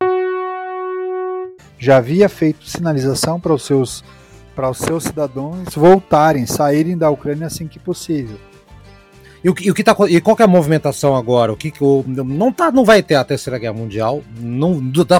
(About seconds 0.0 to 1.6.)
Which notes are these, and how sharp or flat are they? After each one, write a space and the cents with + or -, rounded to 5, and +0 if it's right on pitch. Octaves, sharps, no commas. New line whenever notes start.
F#4 +0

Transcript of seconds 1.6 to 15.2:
já havia feito sinalização para os seus para os seus cidadãos voltarem, saírem da Ucrânia assim que possível. E o, e o que tá, e qual que é a movimentação agora? O que, que o, não tá, não vai ter a terceira guerra mundial, não da